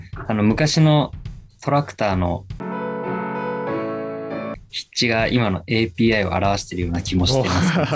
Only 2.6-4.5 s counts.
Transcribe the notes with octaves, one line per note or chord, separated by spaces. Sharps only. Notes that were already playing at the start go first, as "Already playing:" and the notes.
Already playing: C#3 F#3 A3 A4
B4
C#3 F#3 A3 A4
B4
A2 E3 A3 C#4 C#5
A2 E3 A3 C#4 D5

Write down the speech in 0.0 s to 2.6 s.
あの昔のトラクターの